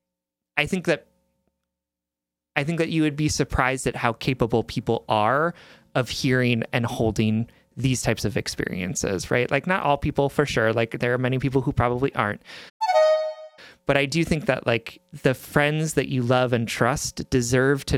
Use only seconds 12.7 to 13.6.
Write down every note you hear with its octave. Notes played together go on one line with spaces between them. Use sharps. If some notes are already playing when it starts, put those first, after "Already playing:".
A5
F#5
D#5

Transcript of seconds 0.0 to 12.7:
I think that I think that you would be surprised at how capable people are of hearing and holding these types of experiences, right? Like, not all people for sure. Like, there are many people who probably aren't.